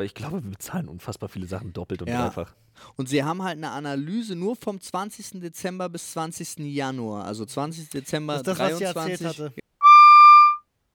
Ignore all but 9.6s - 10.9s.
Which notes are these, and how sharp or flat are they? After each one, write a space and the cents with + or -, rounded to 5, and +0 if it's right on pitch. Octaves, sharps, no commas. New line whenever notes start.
D6 +25